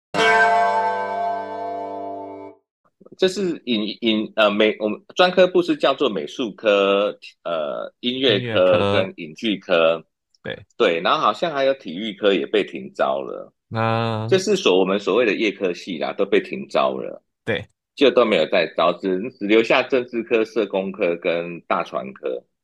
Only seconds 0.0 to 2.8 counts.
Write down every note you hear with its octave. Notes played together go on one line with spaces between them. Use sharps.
G2 A3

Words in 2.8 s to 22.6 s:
就是影影呃美，我们专科部是叫做美术科、呃音乐科科。跟影剧科，对。对，然后好像还有体育科也被停招了，那。就是所我们所谓的夜科系啦都被停招了，对，就都没有再招，只只留下政治科、社工科跟大传科。